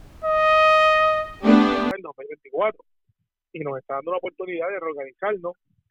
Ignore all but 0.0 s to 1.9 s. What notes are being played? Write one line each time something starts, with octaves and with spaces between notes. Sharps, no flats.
D#5
A3 B3 D4 G4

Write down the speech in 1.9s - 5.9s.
del 2024 y nos está dando la oportunidad de reorganizarnos